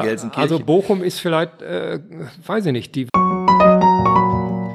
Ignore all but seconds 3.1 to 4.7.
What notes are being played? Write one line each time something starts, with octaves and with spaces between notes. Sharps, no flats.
F#3 C#6
F#3
F#3 B5
F#3 D#5
F#3 A#5
A#2
C#6
F#3 B5
A#2
F#3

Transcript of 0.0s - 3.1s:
Gelsenkirchen. Also Bochum ist vielleicht, äh, weiß ich nicht, die